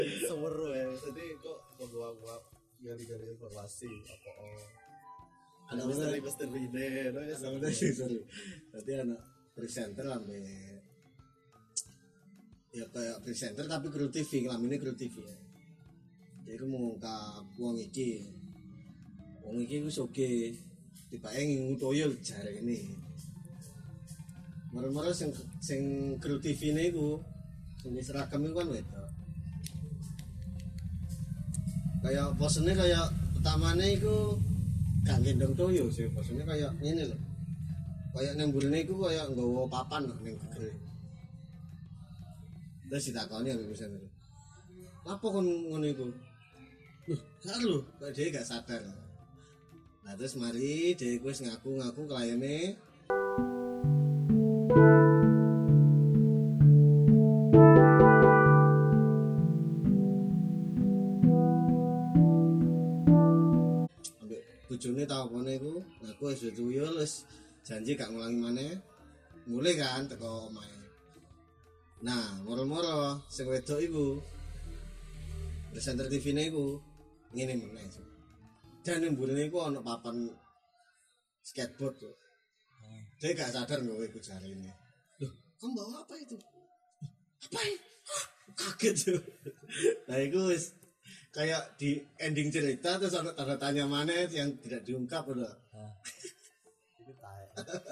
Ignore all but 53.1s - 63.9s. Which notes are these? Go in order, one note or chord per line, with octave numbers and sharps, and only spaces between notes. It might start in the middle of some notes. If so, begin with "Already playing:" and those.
Already playing: G4 B4
B3
D3
A3
B4
D3 E4 A4
A3
D3
A3
D3
A3
D3 E4 A4
G4 B4
A3 G4 B4
G4 B4
D3
A3
E3
G3 B3
E3
G3 B3
E3 B3
B3
E3 D4
B3
E3 D4
B3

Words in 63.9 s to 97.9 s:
ambek bojone tau apa iku, ngaku wis tuyul wis janji gak ngulangi maneh. Mulai kan teko omahe. Nah, moro-moro sing wedok iku presenter TV-ne iku ngene meneh. Dan yang burine iku ana papan skateboard tuh. Dia gak sadar nggawe iku jarine. Loh, kamu bawa apa itu? Apa ini? Hah, Kaget tuh. Nah, itu wis kayak di ending cerita terus ada tanda tanya mana yang tidak diungkap udah. itu tahu